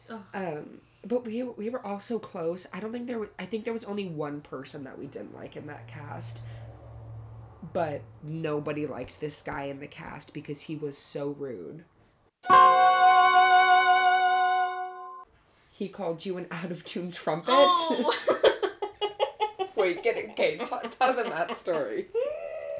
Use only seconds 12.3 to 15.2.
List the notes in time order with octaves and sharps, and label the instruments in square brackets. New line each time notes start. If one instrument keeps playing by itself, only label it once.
[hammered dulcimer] F#4 C5 [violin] F#5